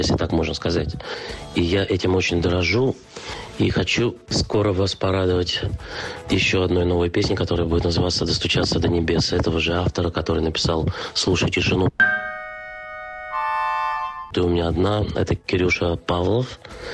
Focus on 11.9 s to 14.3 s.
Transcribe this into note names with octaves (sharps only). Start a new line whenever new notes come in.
D#5 F#5 G6
A5 C6 D6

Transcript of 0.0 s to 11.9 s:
если так можно сказать. И я этим очень дорожу. И хочу скоро вас порадовать еще одной новой песней, которая будет называться «Достучаться до небес» этого же автора, который написал «Слушай тишину,